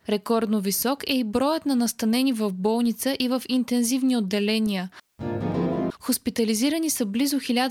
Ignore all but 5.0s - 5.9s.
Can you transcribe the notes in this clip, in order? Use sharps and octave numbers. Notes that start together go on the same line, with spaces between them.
G#2 D3 A#3 B3 D4 F4
D3 F3 B3 C4 D#4 G#4
F3 C4 E4 G#4 A#4
G3 G#3 F4 F5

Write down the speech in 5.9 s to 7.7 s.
Хоспитализирани са близо